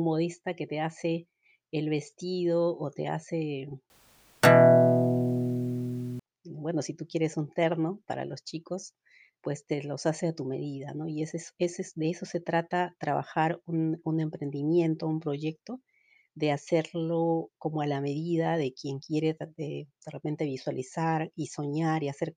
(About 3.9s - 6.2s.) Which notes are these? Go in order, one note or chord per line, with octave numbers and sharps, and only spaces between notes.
B2 E3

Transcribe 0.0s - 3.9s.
modista que te hace el vestido o te hace,